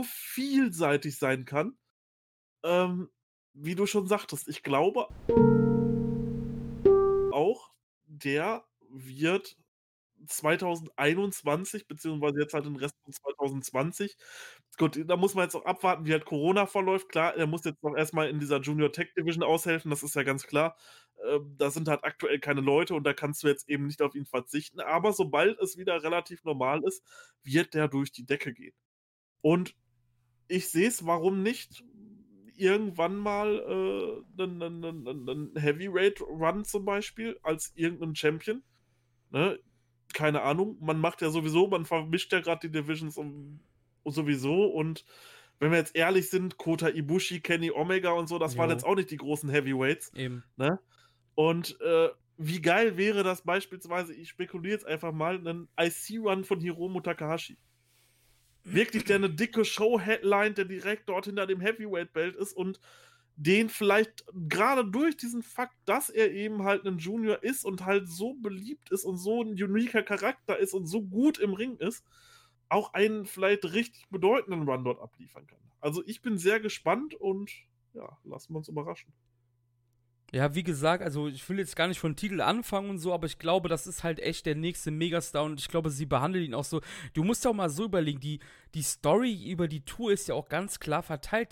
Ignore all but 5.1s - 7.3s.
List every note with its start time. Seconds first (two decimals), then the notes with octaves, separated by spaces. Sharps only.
5.29 A#4
5.37 C#3 G3 A#3 A4
6.85 G4